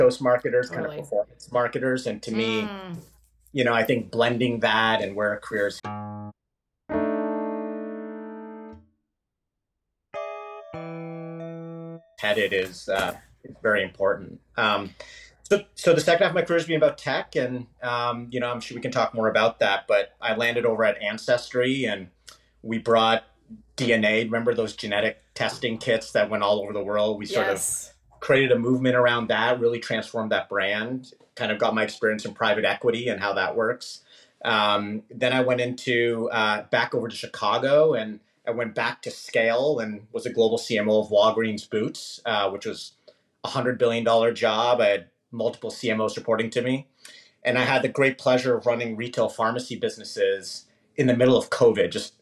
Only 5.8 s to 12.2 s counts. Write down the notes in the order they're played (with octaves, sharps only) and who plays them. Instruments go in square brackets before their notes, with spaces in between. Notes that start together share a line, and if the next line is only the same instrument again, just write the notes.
[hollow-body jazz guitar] G#2
[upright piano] A3 D4 D#4
[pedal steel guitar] G#4 [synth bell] D5 E5 D6
[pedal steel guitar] E3 [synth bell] D#5 G5
[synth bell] E5